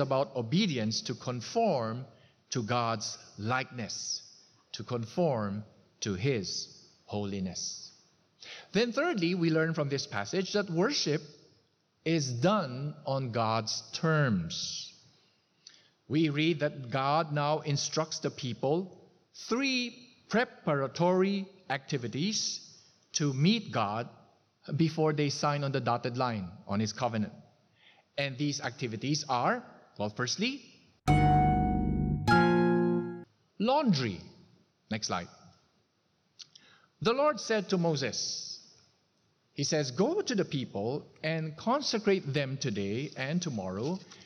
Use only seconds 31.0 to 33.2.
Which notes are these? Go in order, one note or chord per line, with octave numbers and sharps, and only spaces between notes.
G1 D2 D#3 F#5
A#2 F3 G#5 F6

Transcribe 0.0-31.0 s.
about obedience to conform to God's likeness, to conform to His holiness. Then, thirdly, we learn from this passage that worship is done on God's terms. We read that God now instructs the people three preparatory activities to meet God before they sign on the dotted line on His covenant. And these activities are, well, firstly,